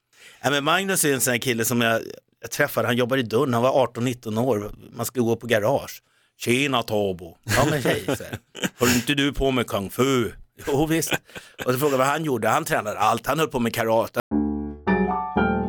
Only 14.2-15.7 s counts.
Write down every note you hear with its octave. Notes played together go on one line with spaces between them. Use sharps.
D2
C2 F#3 G#4 A#5 A6 D7
F#5 A5 D6
D#1 F3 A3 G5 F6